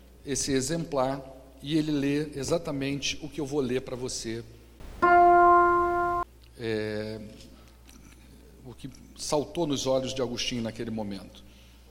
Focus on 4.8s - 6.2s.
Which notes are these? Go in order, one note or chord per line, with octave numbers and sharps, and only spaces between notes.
F4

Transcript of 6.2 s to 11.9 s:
é, o que saltou nos olhos de Agostinho naquele momento.